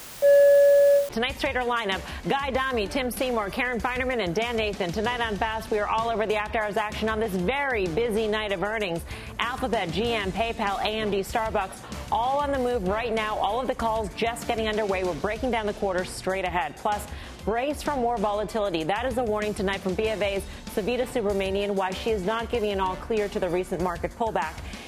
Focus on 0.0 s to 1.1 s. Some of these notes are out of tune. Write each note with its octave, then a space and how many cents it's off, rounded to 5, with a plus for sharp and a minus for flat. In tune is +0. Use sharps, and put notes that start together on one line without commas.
C#5 +40